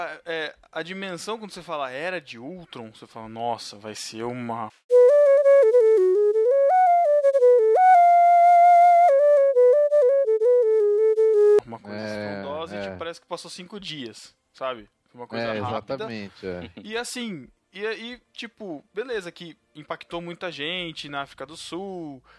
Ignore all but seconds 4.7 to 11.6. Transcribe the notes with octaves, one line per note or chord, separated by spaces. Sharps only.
B4
D5
C#5
D5
C#5
A4
B4
A4
F#4
G#4
A4
B4
C#5
F#5
F5
D5
C#5
C#5
B4
A4
F#5
F5
C#5
D5
C#5
B4
D5
D5
B4
C#5
A4
A4
B4
A4
G#4
A4
A4
G#4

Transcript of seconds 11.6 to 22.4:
uma coisa É, estrondosa e é. tipo, parece que passou cinco dias, sabe? Foi uma coisa É, rápida. exatamente. É. E assim, e aí, tipo, beleza, que impactou muita gente na África do Sul,